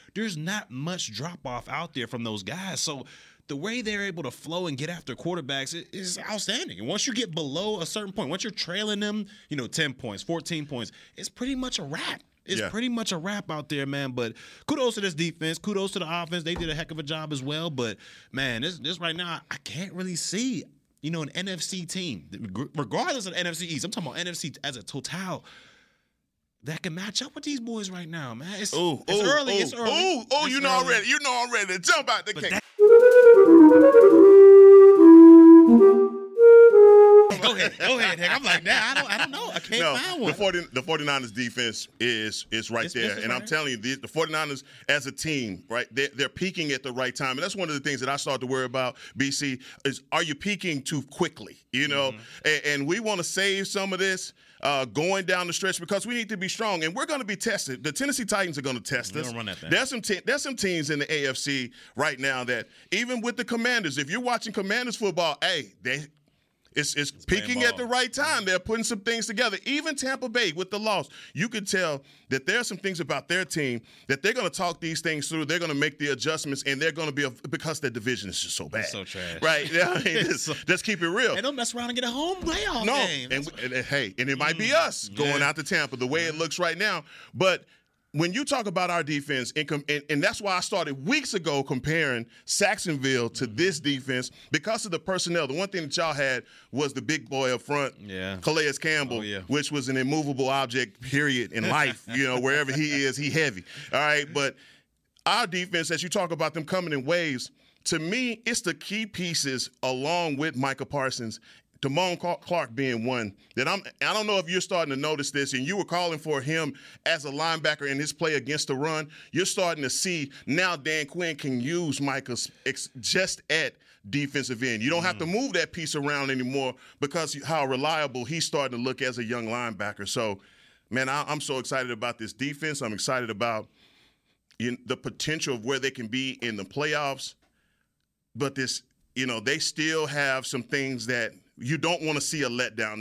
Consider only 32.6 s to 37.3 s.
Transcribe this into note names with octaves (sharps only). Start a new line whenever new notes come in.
G#4
A#4
B4
B4
A#4
G4
E4
D#4
B4
C#5
A#4
G4
E4
G4
E4
A#3
G4
A#4
G#4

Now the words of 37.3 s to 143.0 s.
go ahead, go ahead. I'm like, nah, I don't, I don't know. I can't no, find one. The 40, the 49ers defense is is right it's, there, and right. I'm telling you, the, the 49ers as a team, right, they're, they're peaking at the right time, and that's one of the things that I start to worry about. BC is, are you peaking too quickly? You know, mm-hmm. and, and we want to save some of this uh, going down the stretch because we need to be strong and we're going to be tested. The Tennessee Titans are going to test us. There's some te- there's some teams in the AFC right now that even with the Commanders, if you're watching Commanders football, hey, they it's, it's, it's peaking at the right time. They're putting some things together. Even Tampa Bay with the loss, you could tell that there are some things about their team that they're going to talk these things through. They're going to make the adjustments, and they're going to be a, because their division is just so bad, it's so trash, right? Yeah, I mean, just, just, keep it real. And don't mess around and get a home playoff no, game. And, and, and, hey, and it might be mm. us going yeah. out to Tampa the way it looks right now, but when you talk about our defense, and, and, and, that's why I started weeks ago comparing Sacksonville to mm-hmm. this defense because of the personnel. The one thing that y'all had was the big boy up front, yeah. Calais Campbell, oh, yeah. which was an immovable object, period, in life. you know, wherever he is, he heavy. All right, but our defense, as you talk about them coming in waves, to me, it's the key pieces along with Micah Parsons Damone Clark being one that I'm I don't know if you're starting to notice this and you were calling for him as a linebacker in his play against the run. You're starting to see now Dan Quinn can use Micah just at defensive end. You don't have to mm. move that piece around anymore because how reliable he's starting to look as a young linebacker. So, man, I, am so excited about this defense. I'm excited about you know, the potential of where they can be in the playoffs. But this, you know, they still have some things that– you don't want to see a letdown